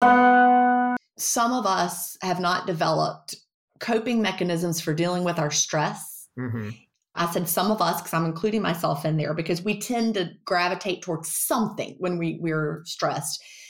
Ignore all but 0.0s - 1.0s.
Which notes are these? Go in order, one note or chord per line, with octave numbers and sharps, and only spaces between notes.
B3 F#5 C6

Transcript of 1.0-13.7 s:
some of us have not developed coping mechanisms for dealing with our stress. Mm-hmm. I said some of us, because I'm including myself in there, because we tend to gravitate towards something when we, we're stressed.